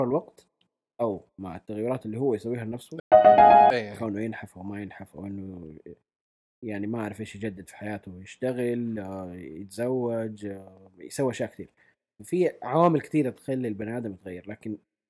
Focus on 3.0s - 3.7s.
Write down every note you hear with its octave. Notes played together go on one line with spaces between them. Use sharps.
D#5 F#5
D#5 F#5
F5 G#5
F5 G#5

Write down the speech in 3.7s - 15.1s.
أي. كونه ينحف أو ما ينحف أو إنه يعني ما اعرف إيش يجدد في حياته يشتغل آه، يتزوج آه، يسوي أشياء كثير في عوامل كثيره تخلي البني آدم يتغير لكن